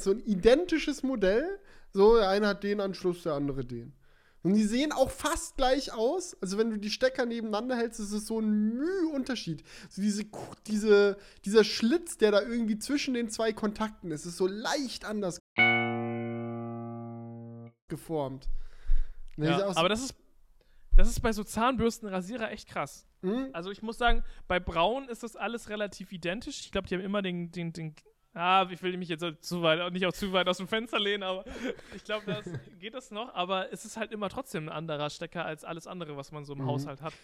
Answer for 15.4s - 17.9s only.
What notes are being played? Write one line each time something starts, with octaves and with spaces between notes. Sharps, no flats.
A#2 F#5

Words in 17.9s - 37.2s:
geformt. Ja, aber das ist, das ist bei so Zahnbürstenrasierer echt krass. Mhm. Also ich muss sagen, bei Braun ist das alles relativ identisch. Ich glaube, die haben immer den, den, den Ah, ich will mich jetzt zu weit, nicht auch zu weit aus dem Fenster lehnen, aber ich glaube, das geht das noch. Aber es ist halt immer trotzdem ein anderer Stecker als alles andere, was man so im mhm. Haushalt hat.